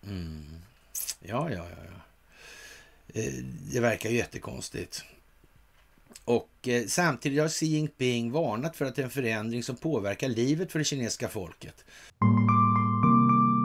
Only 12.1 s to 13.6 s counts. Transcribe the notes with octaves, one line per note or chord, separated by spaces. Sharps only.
A2 G3 A#3 C6
C6
D6
C6
C3 D#3 G3 A#3 D6
D6